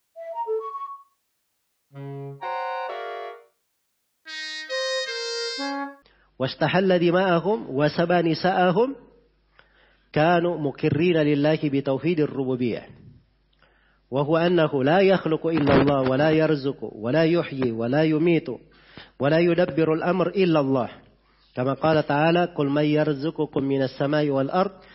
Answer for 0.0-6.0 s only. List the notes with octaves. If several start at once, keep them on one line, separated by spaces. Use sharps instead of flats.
E5
A#5
A4
C#6
C#6
C#3
C5 C#5 F#5 G5 A#5
F#4 G#4 A#4 D5 E5 F5
D#4
C5 D#5
A#4 C5
C#4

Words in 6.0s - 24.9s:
واستحل دماءهم وسبى نساءهم كانوا مكرين لله بتوحيد الربوبية. وهو أنه لا يخلق إلا الله ولا يرزق ولا يحيي ولا يميت ولا يدبر الأمر إلا الله. كما قال تعالى قل من يرزقكم من السماء والأرض